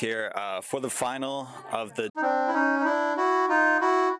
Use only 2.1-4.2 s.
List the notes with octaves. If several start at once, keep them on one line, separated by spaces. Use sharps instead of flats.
D#4
C4 D4
E4
C#4 D#4
D#4
D4 E4
E4 F#4
D#4 F4
E4 F#4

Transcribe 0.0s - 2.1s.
here. Uh, for the final of the